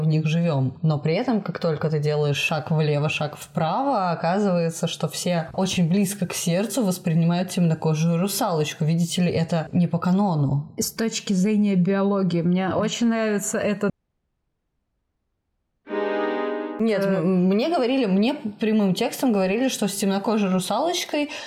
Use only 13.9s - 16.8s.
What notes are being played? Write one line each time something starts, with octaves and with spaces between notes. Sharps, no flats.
G#3 B3 D4 D#4 G4 G#4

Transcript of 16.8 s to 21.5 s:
Нет, э, мне говорили, мне прямым текстом говорили, что с темнокожей русалочкой